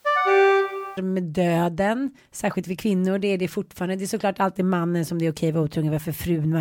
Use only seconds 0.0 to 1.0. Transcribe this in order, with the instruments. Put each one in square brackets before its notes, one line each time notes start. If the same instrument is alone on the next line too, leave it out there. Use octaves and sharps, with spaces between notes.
[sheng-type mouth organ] D5
F#5
G4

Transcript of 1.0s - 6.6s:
med döden. Särskilt för kvinnor, det är det fortfarande. Det är såklart alltid mannen som det är okej att vara otrogen varför frun var